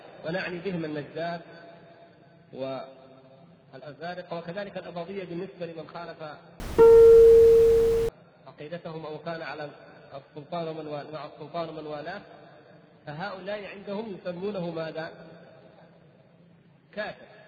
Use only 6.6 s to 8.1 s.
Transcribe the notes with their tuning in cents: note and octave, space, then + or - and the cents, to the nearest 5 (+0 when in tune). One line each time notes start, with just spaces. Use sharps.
A#4 -30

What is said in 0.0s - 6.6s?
ونعني بهم النجار والأزارقة وكذلك الأباضية بالنسبة لمن خالف